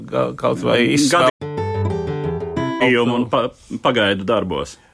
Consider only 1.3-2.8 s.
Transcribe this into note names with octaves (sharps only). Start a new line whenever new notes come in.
D3
G2 A4
G2
E4
E2 G4
D3
E2
E2
C3 E4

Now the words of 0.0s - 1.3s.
kaut vai izsmeltu.